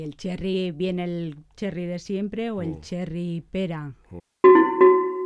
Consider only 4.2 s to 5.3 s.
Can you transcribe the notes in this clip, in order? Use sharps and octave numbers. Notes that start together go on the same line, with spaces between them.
F#4
E4
F#4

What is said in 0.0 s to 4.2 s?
El cherry, viene el cherry de siempre o el mm. cherry pera, mm.